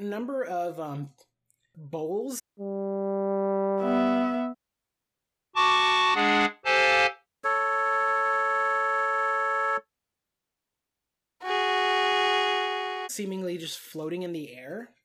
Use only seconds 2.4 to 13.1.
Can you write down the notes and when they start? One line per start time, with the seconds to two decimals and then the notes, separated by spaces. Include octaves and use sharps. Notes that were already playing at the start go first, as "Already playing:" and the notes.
2.60 G3
3.81 B3 E5
5.56 F#4 A5 C#6 D6
6.15 G#3 D4 G#4 F#5
6.65 G4 A4 C5 F5 G#5 A5
7.44 A4 C#5
11.44 F#4 G#4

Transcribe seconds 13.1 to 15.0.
seemingly just floating in the air,